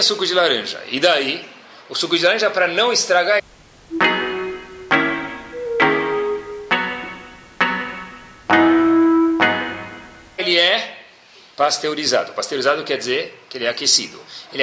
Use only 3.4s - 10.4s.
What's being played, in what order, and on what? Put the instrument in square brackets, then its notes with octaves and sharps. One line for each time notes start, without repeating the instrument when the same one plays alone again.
[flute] E4
[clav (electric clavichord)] F#3 B3 D#4 G#4 [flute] F#4
[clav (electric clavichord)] D#3 A#3 C#4 E4
[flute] B4
A#4
[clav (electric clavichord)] D#3 A#3 C#4 E4 [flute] G#4
[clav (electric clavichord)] F#3 B3 F#4 C#5
F#3 B3 F#4 C#5
[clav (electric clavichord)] G#2 F#3 B3 D#4 G#4 [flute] E4
[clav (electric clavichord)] G#2 F#3 B3 D#4 G#4